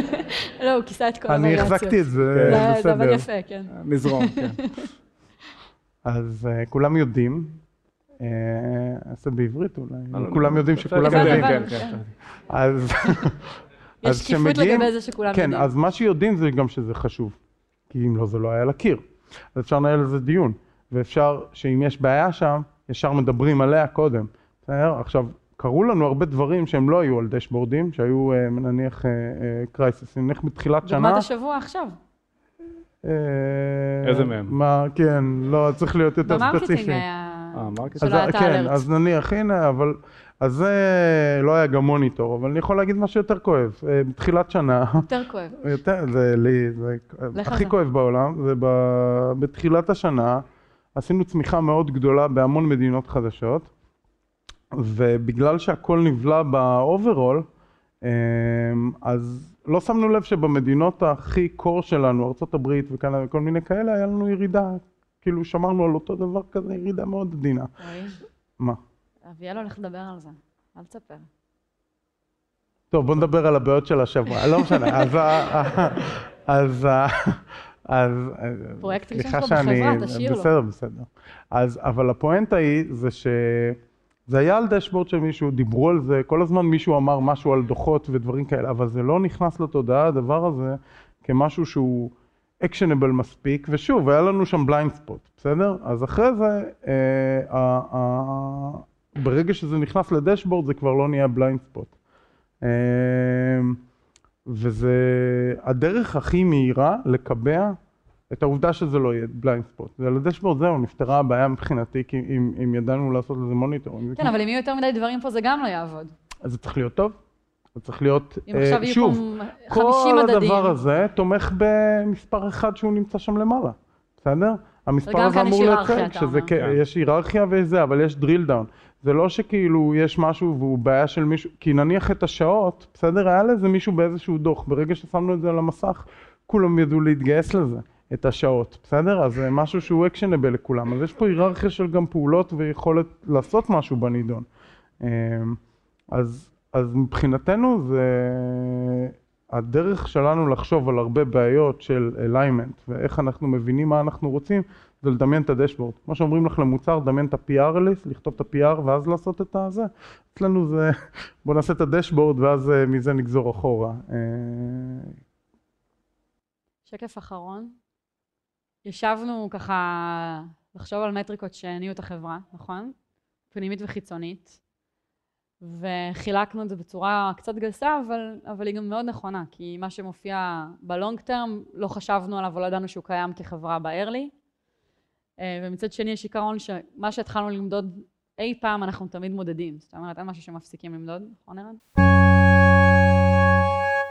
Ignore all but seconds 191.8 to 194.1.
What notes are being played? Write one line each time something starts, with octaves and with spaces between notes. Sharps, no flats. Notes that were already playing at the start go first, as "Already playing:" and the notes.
F#2 C#5 G#5 C#6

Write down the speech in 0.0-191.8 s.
לא, הוא כיסה את כל אני הווריאציות. החזקתי את זה, זה- זה עבד בסדר. יפה, כן. מזרום, כן. אז כולם יודעים, אעשה בעברית אולי, לא, לא, כולם לא, יודעים שכולם יודעים, כן, כן, כן. אז יש שקיפות לגבי זה שכולם כן, יודעים. אז מה שיודעים זה גם שזה חשוב, כי אם לא זה לא היה לקיר, אז אפשר לנהל על זה דיון, ואפשר שאם יש בעיה שם, ישר מדברים עליה קודם, בסדר? עכשיו, קרו לנו הרבה דברים שהם לא היו על דשבורדים, שהיו אה, נניח crisis, נניח בתחילת שנה, דוגמת השבוע עכשיו. אה, איזה מהם? מה, כן, לא, צריך להיות יותר ב marketing ספציפי. היה... אה, marketing? שלא כן. אז נניח, הנה, אבל, אז זה לא היה גם מוניטור, אבל אני יכול להגיד משהו יותר כואב. אה, בתחילת שנה, יותר כואב. יותר, זה לי, זה הכי. כואב בעולם, זה בתחילת השנה, עשינו צמיחה מאוד גדולה בהמון מדינות חדשות, ובגלל שהכל נבלע ב overall, אמ, אז לא שמנו לב שבמדינות הכי core שלנו, ארה"ב וכאלה וכל מיני כאלה, היה לנו ירידה, כאילו שמרנו על אותו דבר כזה, ירידה מאוד עדינה. רועי, מה? אביאל הולך לדבר על זה. אל תספר. טוב, בוא נדבר על הבעיות של השבוע, לא משנה, אז אז אז פרויקטים שיש לו בחברה, תשאיר לו. בסדר, בסדר. אז, אבל הפואנטה היא, זה זה היה על דשבורד של מישהו, דיברו על זה, כל הזמן מישהו אמר משהו על דוחות ודברים כאלה, אבל זה לא נכנס לתודעה הדבר הזה כמשהו שהוא אקשנבל מספיק, ושוב, היה לנו שם בליינד ספוט, בסדר? אז אחרי זה, אה, אה, ברגע שזה נכנס לדשבורד זה כבר לא נהיה blind spot. אה, וזה הדרך הכי מהירה לקבע את העובדה שזה לא יהיה blind spot. זה לדשבורד זהו, נפתרה הבעיה מבחינתי, כי אם, אם ידענו לעשות לזה monitoring. כן, אבל אם יהיו יותר מדי דברים פה זה גם לא יעבוד. אז זה צריך להיות טוב. זה צריך להיות, אם עכשיו יהיו שוב, פה 50 מדדים. כל הדבר הזה תומך במספר אחד שהוא נמצא שם למעלה, בסדר? המספר הזה יש אמור לייצג, אתה שזה, אומר. כ- כן. יש היררכיה וזה, אבל יש drill down. זה לא שכאילו יש משהו והוא בעיה של מישהו, כי נניח את השעות, בסדר? היה לזה מישהו באיזשהו דוח, ברגע ששמנו את זה על המסך, כולם ידעו להתגייס לזה, את השעות, בסדר? אז זה משהו שהוא אקשנבל לכולם. אז יש פה היררכיה של גם פעולות ויכולת לעשות משהו בנידון. אמ, אז, אז מבחינתנו זה הדרך שלנו לחשוב על הרבה בעיות של אליימנט ואיך אנחנו מבינים מה אנחנו רוצים זה לדמיין את הדשבורד. כמו שאומרים לך למוצר, דמיין את ה-PR ליסט, לכתוב את ה-PR ואז לעשות את הזה. אצלנו זה בוא נעשה את הדשבורד ואז אה, מזה נגזור אחורה. אה, שקף אחרון. ישבנו ככה לחשוב על מטריקות שהניעו את החברה, נכון? פנימית וחיצונית. וחילקנו את זה בצורה קצת גסה, אבל, אבל היא גם מאוד נכונה, כי מה שמופיע בלונג טרם, לא חשבנו עליו ולא ידענו שהוא קיים כחברה ב-early. אה, ומצד שני יש עיקרון שמה שהתחלנו למדוד אי פעם אנחנו תמיד מודדים. זאת אומרת, אין משהו שמפסיקים למדוד, נכון ערן?